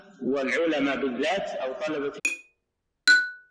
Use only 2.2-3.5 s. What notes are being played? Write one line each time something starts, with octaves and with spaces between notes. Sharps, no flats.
D#7
F#6